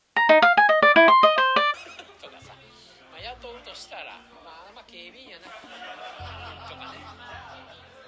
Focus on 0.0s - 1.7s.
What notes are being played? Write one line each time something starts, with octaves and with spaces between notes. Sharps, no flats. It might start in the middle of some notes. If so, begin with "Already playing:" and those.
A#5
D#4
F5
G#5
D#5
D5
E4
C6
D#5
C5
D5